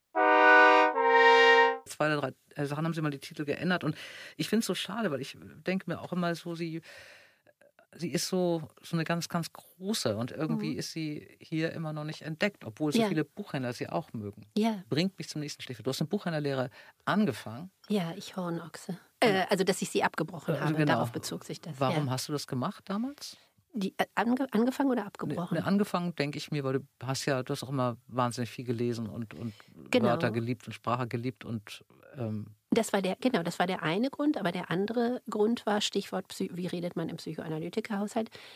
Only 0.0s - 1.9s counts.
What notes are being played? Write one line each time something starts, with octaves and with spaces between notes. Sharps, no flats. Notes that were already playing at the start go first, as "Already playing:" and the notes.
D#4 G4 B4 F#5
C4 A#4 A#5